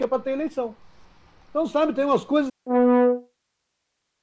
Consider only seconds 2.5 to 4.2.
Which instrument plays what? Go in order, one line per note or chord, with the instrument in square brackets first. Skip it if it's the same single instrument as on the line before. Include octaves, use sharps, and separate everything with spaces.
[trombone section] B3